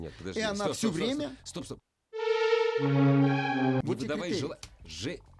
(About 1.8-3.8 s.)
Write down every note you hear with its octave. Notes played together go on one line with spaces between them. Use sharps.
A4 A#4
C#3 C#4
G5 G#5
C3